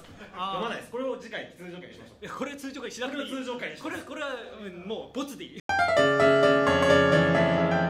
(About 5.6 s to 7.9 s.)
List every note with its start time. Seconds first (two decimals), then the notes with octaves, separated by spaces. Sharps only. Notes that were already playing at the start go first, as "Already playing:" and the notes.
5.69 G5
5.79 F5
5.88 E5
5.97 C#3 D5
6.20 C#3 E5
6.43 C#3 D5
6.66 F2 C#5
6.82 C#5
6.89 C#3 D5
7.12 E3 D5
7.35 F2 E5
7.58 C#3 E5
7.71 G5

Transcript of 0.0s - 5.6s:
読まないです。これを次回通常会にしましょう。いやこれ通常会しなくていい。通常会にしこれこれはうんもうボツでいい。